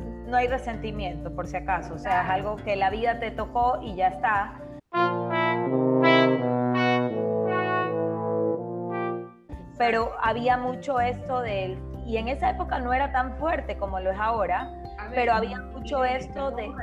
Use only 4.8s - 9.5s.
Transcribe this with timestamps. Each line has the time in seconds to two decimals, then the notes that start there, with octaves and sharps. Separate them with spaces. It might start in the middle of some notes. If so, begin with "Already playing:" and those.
4.94 A#2 F3 F4
5.30 E4
5.66 C3 D#3
6.03 E4
6.38 B2
6.74 F#4
7.10 A2 E3
7.46 F#4
7.82 A2 E3
8.54 A#2 F3
8.90 G4